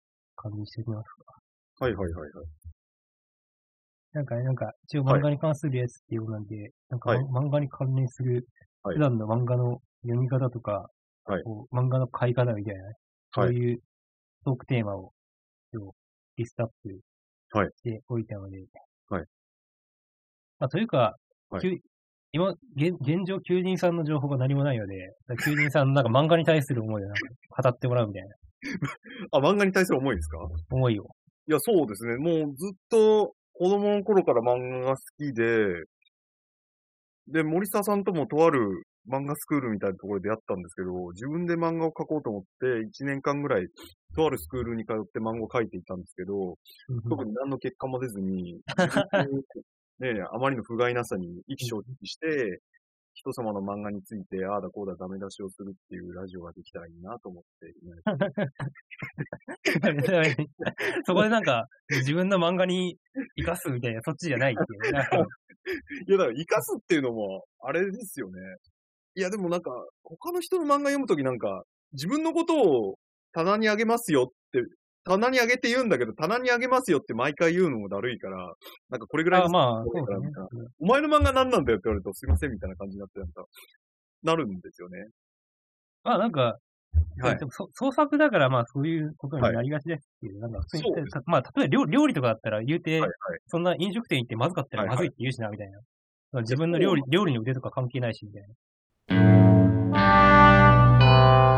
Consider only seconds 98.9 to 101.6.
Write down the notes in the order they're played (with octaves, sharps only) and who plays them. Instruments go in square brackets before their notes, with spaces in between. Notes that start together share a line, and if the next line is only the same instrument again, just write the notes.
[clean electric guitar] F#2 [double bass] A2
[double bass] B1 B2 [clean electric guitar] G2 G3 [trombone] D4
[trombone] C3 [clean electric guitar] B4